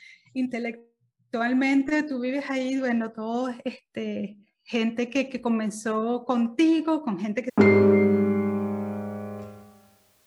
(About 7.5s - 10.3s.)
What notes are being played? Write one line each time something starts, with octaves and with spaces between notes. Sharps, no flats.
G#2 G3 C7